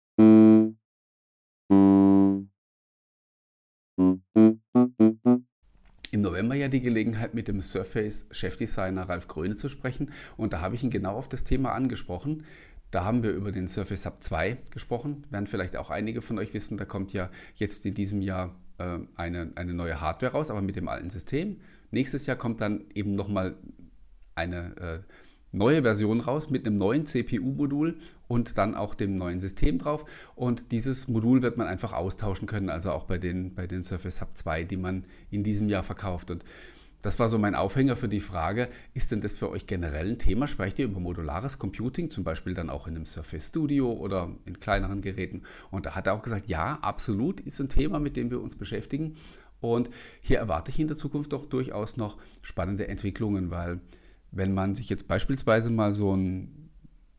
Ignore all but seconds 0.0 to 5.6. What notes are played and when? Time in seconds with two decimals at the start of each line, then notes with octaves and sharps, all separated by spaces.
0.18 A2
1.70 G2
3.98 F#2
4.36 A2
4.75 B2
4.99 A2
5.25 B2